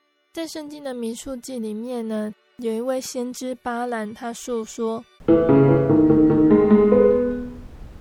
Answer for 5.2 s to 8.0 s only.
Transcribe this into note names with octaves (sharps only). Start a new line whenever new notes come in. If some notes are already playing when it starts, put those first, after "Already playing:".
E3
C#3
E3
D#3
D#3
D#3
G#3
G#3
B3